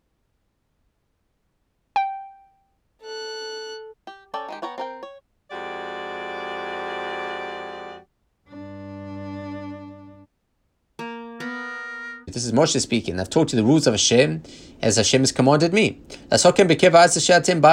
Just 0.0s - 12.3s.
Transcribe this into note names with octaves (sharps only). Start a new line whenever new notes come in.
G5
A4 F#6
G4
C#4 A4 D5 G5
D#3 G#3 G4
B3 C#5 G5 A#5
C4 A#4 G5
C#5
F2 G#3 F#4 G4 D5
G2 D4
A#3
B3 A#4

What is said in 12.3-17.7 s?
This is Moshe speaking. I've taught you the rules of Hashem as Hashem has commanded me.